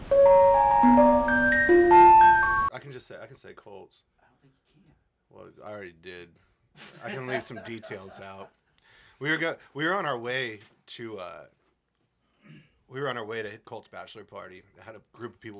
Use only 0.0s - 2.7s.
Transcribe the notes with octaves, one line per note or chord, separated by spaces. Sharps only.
C#5
A#5
G#5
A#5
B3
D5
G6
A#6
F4
A5
G6
C#6